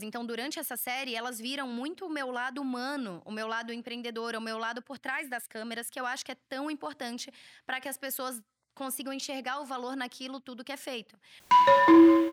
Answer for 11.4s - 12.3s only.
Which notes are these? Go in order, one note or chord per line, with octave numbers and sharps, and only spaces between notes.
B5
C#5
E4